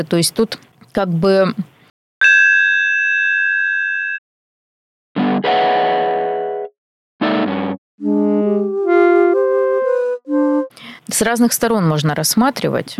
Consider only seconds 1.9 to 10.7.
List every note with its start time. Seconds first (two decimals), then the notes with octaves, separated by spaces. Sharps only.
2.21 G6 G#6 E7
5.16 D3 G3 B3
5.44 G#4 B4 C#5 D#5 E5 F#5
7.21 G#3 A#3 D#4 A4 D5 E5
7.46 G2 C#4
8.01 G#3 D4
8.44 G4
8.82 F4
9.35 C5
9.83 B4
10.28 D4 C5